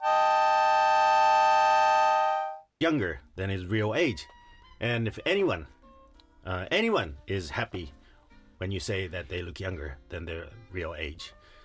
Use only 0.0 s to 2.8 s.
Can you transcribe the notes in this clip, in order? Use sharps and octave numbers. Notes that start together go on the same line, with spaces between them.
D#5 G5 A5